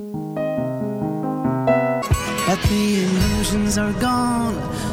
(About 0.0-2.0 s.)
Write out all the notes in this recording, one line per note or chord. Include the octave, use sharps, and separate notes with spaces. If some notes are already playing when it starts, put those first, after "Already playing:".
Already playing: G#3
D#3
C4 D#5
C3
G#3
D#3
C4
C3
B3 E5